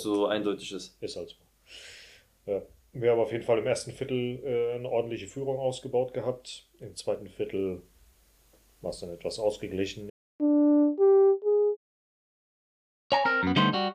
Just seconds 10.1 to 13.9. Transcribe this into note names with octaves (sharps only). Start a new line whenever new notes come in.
D4
G4
G#4
C#5 G#5 A#5
C4 A#4
F#2 B3
D3 G3 A3 B3 D#4 C5
G3 F#4